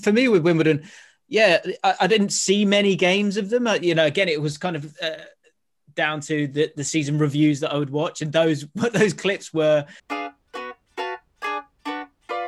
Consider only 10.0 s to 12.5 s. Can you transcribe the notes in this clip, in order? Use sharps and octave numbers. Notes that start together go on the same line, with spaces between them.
D4 G#4 B4 F5
B3 D4 F#4 B4
F#4 B4 F5 A5
D4 G#4 D5 G#5
D4 F#4 B4
F4 B4 D5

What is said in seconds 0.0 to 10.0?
For me with Wimbledon, yeah, I, I didn't see many games of them. Uh, you know, again, it was kind of. Uh, down to the, the season reviews that I would watch, and those those clips were